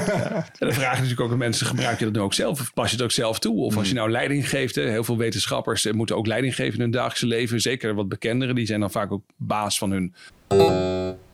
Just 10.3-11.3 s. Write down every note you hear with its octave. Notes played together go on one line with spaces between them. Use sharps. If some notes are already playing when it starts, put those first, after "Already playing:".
G2
E3
F#2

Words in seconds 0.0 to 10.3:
En dan vraag je natuurlijk ook aan mensen, gebruik je dat nu ook zelf? Of pas je het ook zelf toe? Of als je nou leiding geeft, hè, heel veel wetenschappers eh, moeten ook leiding geven in hun dagelijkse leven. Zeker wat bekenderen, die zijn dan vaak ook baas van hun